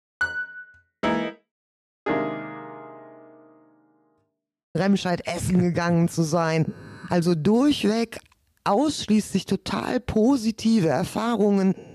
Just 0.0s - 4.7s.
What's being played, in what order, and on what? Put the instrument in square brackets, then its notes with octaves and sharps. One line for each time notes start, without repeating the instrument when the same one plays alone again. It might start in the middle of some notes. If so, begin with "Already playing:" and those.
[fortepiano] F#6
[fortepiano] E3 D#4 E4 [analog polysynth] G#3 A#3
[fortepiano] C3 D#3 G#3 A#3 D4 G#4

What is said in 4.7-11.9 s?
Remscheid essen gegangen zu sein. Also durchweg ausschließlich total positive Erfahrungen